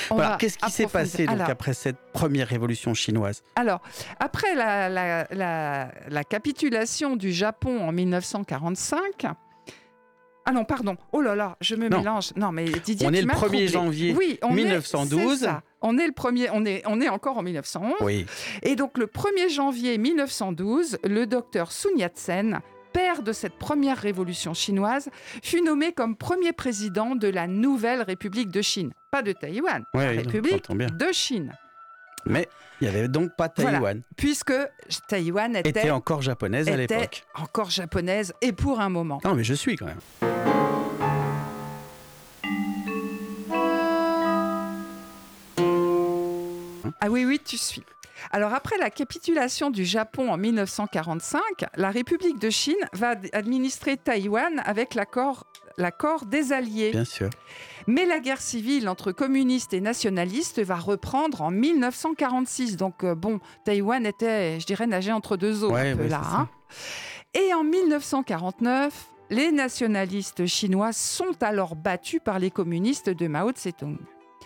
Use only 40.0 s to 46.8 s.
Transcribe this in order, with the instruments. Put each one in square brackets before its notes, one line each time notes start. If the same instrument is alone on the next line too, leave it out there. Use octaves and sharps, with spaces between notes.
[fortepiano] A#2 F3 A#3
D3 D#3 G#3 C4 C#4
D2 G#4 A5
D2
[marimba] G3 G#3 D4
C#4 A4
[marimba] C#4 B4 F#5 [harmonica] E4
[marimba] G3 D#6
[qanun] F3